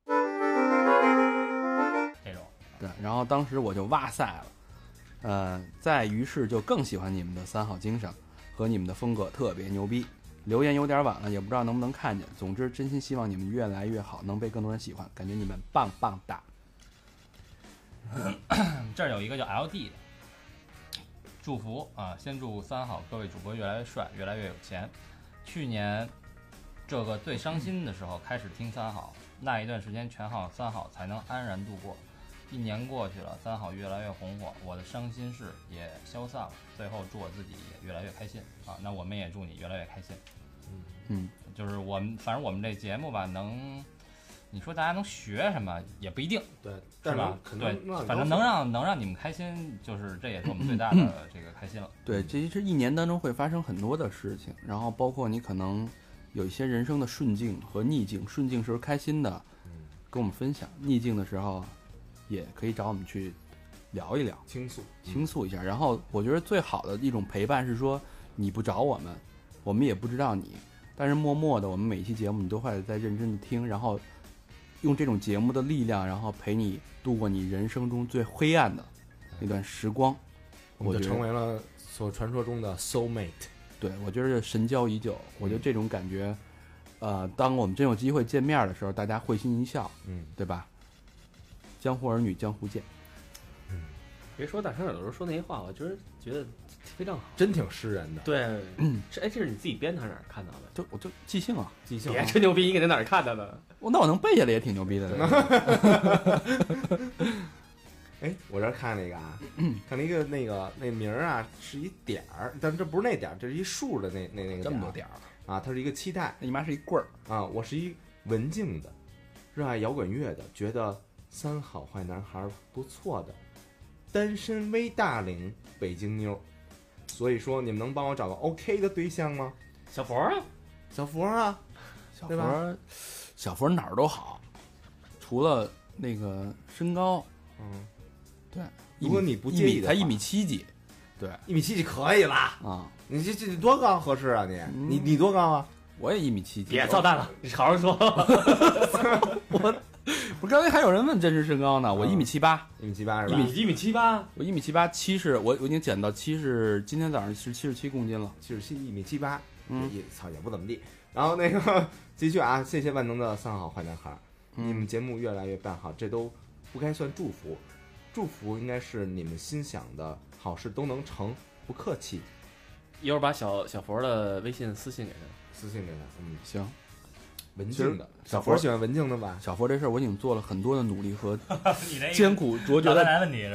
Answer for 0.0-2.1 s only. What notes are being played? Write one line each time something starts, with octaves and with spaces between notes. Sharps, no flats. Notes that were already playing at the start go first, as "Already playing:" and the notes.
D4 A4 B4
G4
D4 A4
C4 A#4
F4 A#4 C5
G#4 B4 C#5
C4 A#4 C5
G#4 A#4
C4
C4
F4
D4 A4
D4 A#4